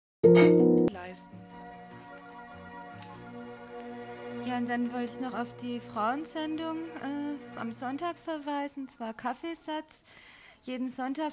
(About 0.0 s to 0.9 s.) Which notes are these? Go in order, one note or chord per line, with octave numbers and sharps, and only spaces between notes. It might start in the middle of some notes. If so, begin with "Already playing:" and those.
F3 A#4
D#4
B3